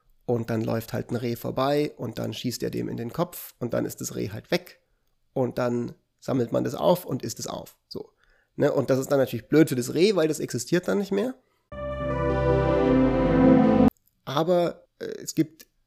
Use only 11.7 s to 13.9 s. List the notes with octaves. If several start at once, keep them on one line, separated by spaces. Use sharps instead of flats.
C2 D5
D5
C3 E3
B4
C2 G4
E4
C3 E3 C4
D4
G1 C4
B3
G2 E3
A3
G1 A3
B3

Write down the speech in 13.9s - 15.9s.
aber äh, es gibt